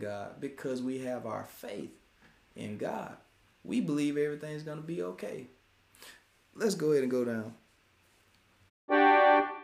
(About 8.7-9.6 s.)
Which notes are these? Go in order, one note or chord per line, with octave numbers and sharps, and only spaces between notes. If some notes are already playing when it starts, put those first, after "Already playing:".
D4 F#4 G4 D5 G5